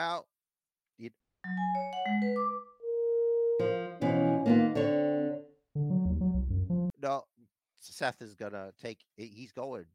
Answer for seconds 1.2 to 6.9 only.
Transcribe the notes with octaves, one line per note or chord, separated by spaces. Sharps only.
F#3
G#5
C#5
F#5
G#3
B4
D6
A#4
F3
B2 E3 F3 C#4
D#3 A#3 B3 F4
D3 C4 C#5
D3
F#3
D#2
F#3
C2
F#2
F3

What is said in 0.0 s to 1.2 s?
out, you